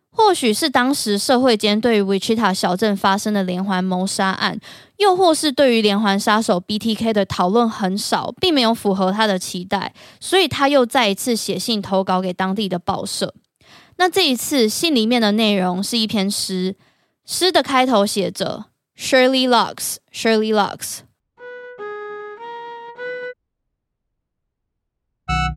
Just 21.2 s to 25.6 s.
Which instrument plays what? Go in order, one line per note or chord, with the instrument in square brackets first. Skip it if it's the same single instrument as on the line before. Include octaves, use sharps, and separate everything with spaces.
[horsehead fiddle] B4
G#4
A#4
B4
[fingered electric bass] B1 D#3 [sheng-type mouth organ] F#5 E6 F#6